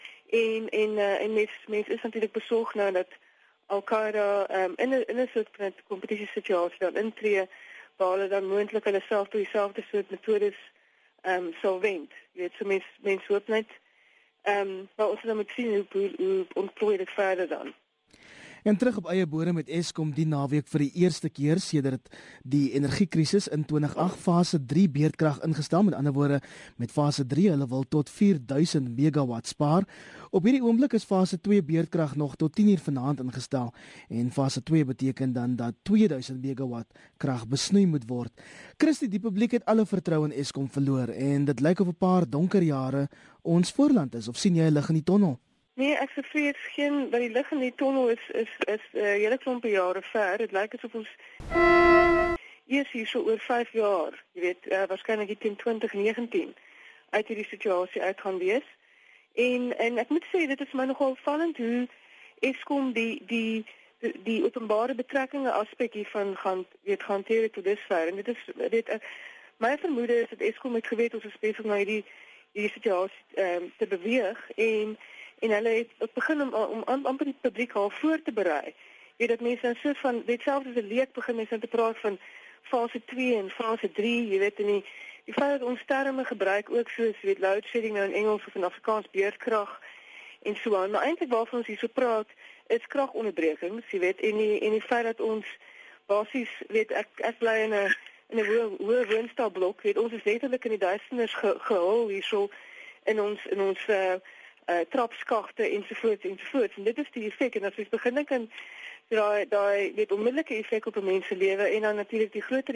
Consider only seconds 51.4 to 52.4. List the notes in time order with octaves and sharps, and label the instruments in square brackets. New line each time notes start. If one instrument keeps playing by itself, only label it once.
[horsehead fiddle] F4 E5